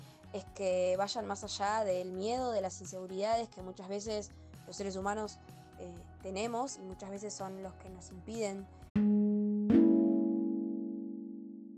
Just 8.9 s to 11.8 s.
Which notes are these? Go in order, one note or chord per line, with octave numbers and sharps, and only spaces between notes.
G#3
A#3 C#4 E4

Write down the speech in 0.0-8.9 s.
es que vayan más allá del miedo, de las inseguridades que muchas veces los seres humanos eh, tenemos y muchas veces son los que nos impiden